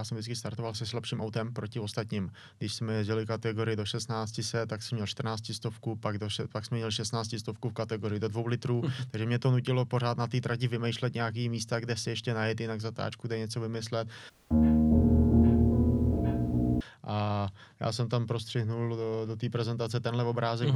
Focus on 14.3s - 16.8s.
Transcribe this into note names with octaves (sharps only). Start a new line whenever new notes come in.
D#2
E1
A#2
B3
B1
B1